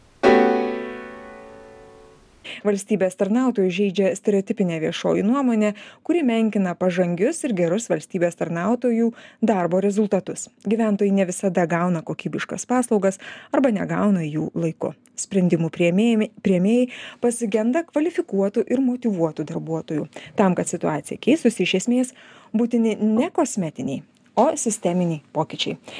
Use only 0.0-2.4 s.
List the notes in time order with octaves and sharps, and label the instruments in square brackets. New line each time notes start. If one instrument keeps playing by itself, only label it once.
[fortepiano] A3 B3 C#4 F#4 G4